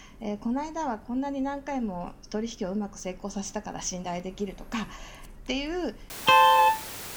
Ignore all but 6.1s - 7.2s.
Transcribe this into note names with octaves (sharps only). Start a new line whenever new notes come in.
C5 A5